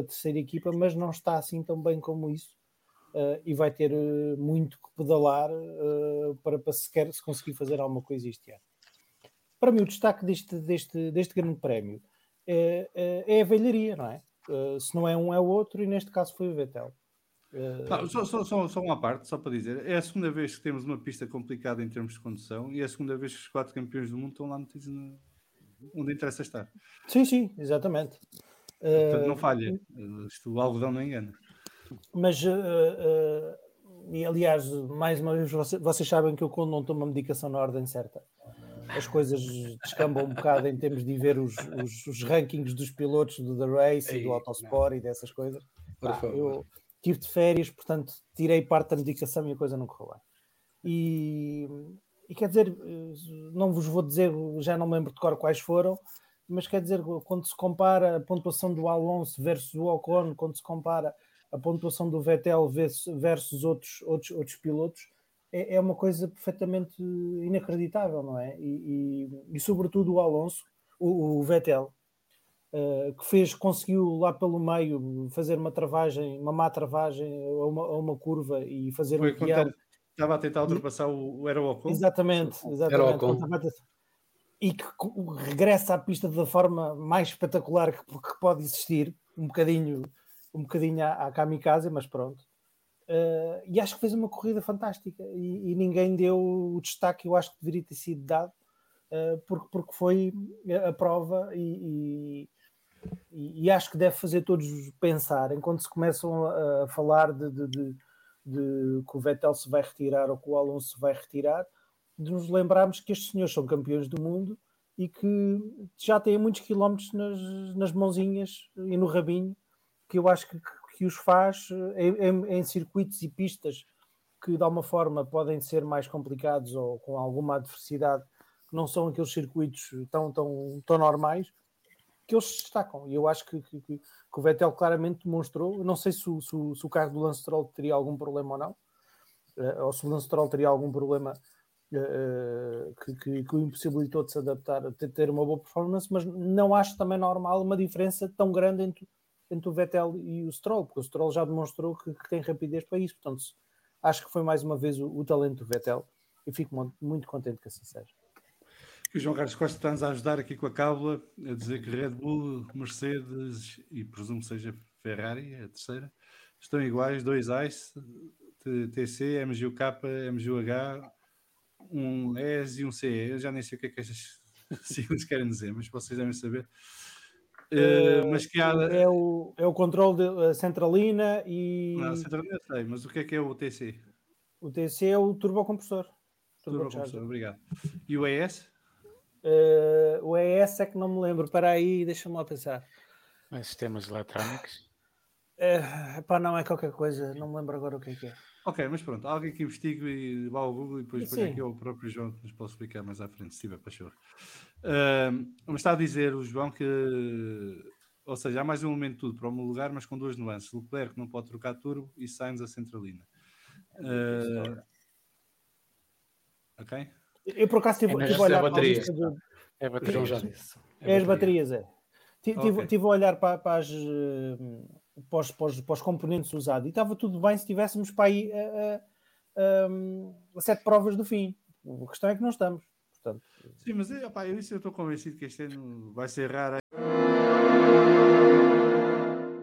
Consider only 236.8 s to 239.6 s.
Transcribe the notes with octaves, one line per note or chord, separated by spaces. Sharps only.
D#3 E3 A#3 C4 D4 F4